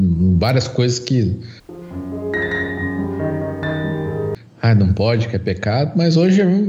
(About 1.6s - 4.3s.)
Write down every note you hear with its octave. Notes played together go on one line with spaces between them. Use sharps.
F3
F#2
G#3
F3 A#6
A6
F#2 A#6
F#2
G3
D#3
D#3
D#3 A6
G3
G#2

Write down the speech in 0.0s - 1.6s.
várias coisas que